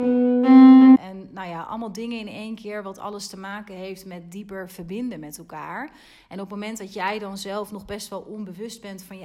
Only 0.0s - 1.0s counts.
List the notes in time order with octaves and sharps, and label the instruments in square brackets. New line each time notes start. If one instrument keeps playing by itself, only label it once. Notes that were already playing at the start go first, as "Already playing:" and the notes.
Already playing: [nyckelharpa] B3
C4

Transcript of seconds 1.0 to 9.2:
En nou ja, allemaal dingen in één keer, wat alles te maken heeft met dieper verbinden met elkaar. En op het moment dat jij dan zelf nog best wel onbewust bent van je